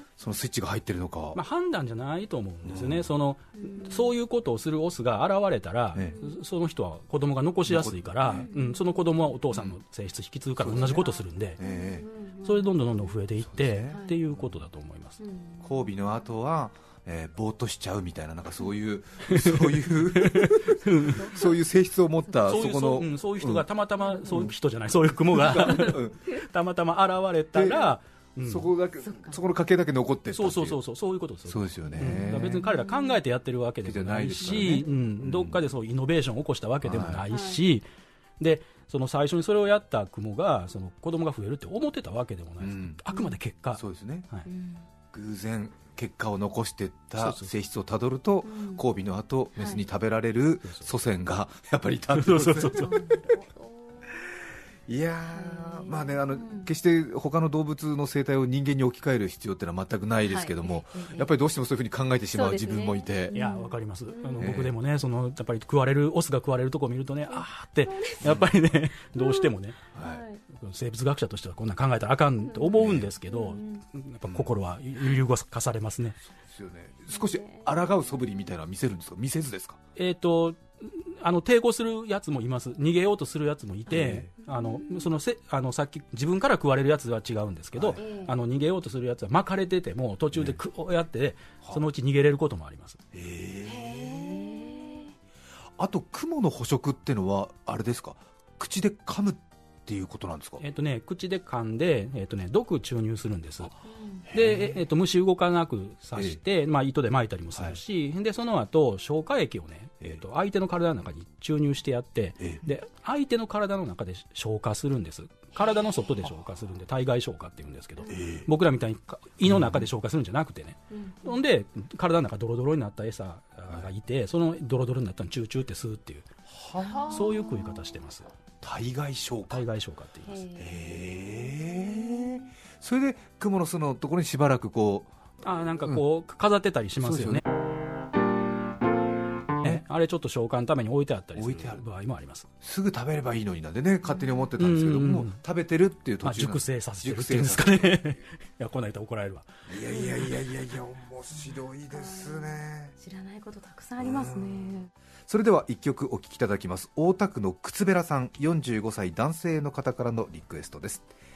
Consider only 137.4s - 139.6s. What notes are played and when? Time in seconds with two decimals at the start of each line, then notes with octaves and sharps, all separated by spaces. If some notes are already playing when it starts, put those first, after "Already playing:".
137.45 C2 C3 D#3
138.13 A#2 G3 D4
138.81 A#2 F3 C4 F4 A4
139.49 D3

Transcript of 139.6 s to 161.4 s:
よね。あれちょっと消化のために置いてあったりする置いてある場合もあります、すぐ食べればいいのになんでね勝手に思ってたんですけども、うん食べてるっていう途まあ、中熟成させてる熟っていうんですかね。いやこないと怒られるわ。いやいやいやいやいや面白いですね。知らないことたくさんありますね。それでは一曲お聴きいただきます。大田区の靴べらさん45歳男性の方からのリクエストです。